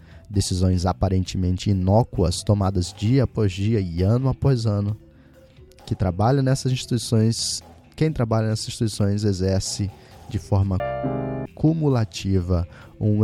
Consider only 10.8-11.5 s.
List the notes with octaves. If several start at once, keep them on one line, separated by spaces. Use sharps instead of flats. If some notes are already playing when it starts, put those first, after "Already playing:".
Already playing: C2 D5 F5
C3 D#3 G#3